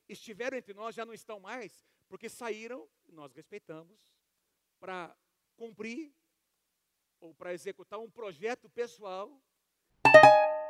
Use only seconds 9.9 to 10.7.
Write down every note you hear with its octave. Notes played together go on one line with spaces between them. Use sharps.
A5
D#5
G#5